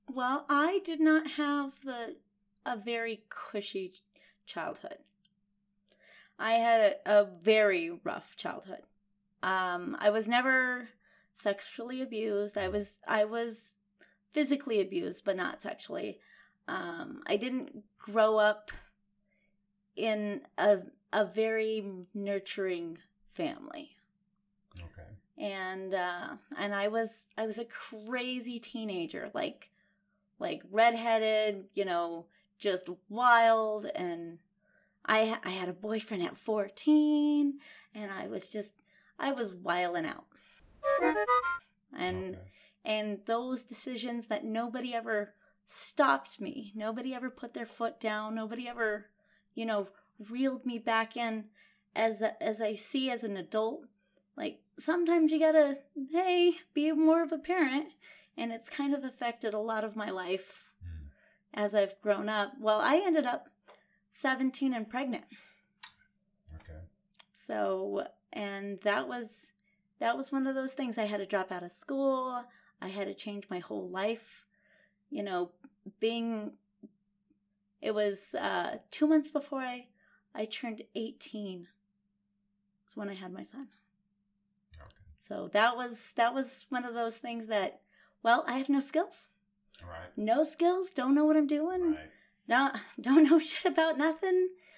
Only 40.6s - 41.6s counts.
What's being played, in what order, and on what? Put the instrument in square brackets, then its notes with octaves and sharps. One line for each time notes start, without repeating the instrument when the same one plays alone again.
[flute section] C#5 D#5 D6
D#4 F4 F#4 B4
G#4 D#5
B4 B5 D#6
C6 F6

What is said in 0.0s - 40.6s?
well, I did not have the a very cushy childhood. I had a, a very rough childhood. Um, I was never sexually abused. I was I was physically abused, but not sexually. Um, I didn't grow up in a a very nurturing family Okay. and uh and i was i was a crazy teenager like like redheaded you know just wild and i i had a boyfriend at 14 and i was just i was wiling out